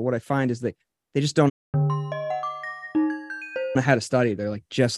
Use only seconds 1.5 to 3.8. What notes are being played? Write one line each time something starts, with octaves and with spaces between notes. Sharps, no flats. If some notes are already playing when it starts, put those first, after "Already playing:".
D3
C6
D#5
F#5
D6
A#6
D#4
G#6
G6
D#7
C5